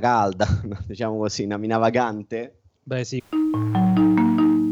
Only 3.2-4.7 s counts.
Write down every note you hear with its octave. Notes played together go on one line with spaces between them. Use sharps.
D#4
A2
F#3
D#4
A#3
D#4